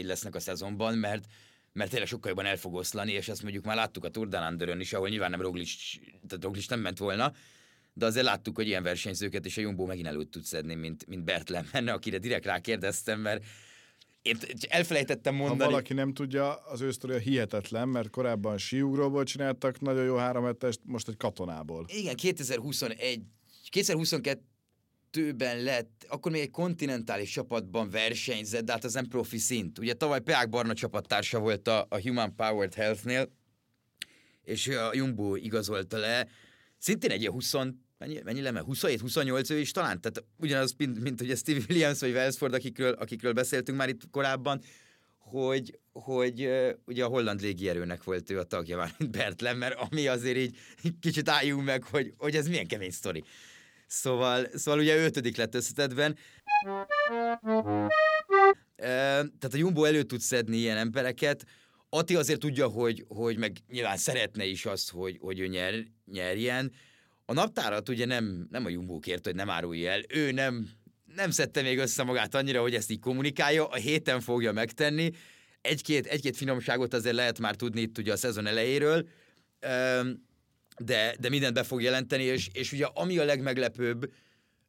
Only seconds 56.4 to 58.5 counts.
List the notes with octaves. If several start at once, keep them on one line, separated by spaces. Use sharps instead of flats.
G#5
G3
D5
A#3
A3
G#2
D#5
G4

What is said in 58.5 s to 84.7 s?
Tehát a Jumbo elő tud szedni ilyen embereket. Ati azért tudja, hogy, hogy meg nyilván szeretne is azt, hogy, hogy ő nyer, nyerjen. A naptárat ugye nem, nem a Jumbo kért, hogy nem árulja el. Ő nem, nem szedte még össze magát annyira, hogy ezt így kommunikálja. A héten fogja megtenni. Egy-két, egy-két finomságot azért lehet már tudni itt ugye a szezon elejéről, de, de mindent be fog jelenteni, és, és ugye ami a legmeglepőbb,